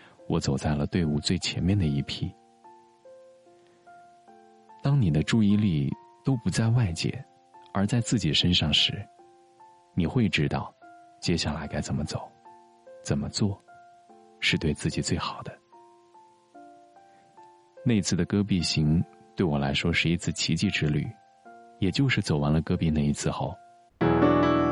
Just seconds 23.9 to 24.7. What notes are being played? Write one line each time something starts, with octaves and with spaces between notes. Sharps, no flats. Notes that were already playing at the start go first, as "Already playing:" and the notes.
E2 B2 F#3 E4 G#4
D4 F#4
E4